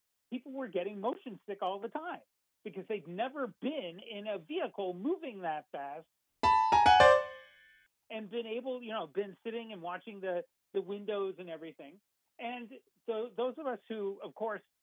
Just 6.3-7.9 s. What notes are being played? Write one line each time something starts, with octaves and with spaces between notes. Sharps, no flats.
A5 B5
G#5 A#5
F#5 G#5
C5 D5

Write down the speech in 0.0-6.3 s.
people were getting motion sick all the time because they'd never been in a vehicle moving that fast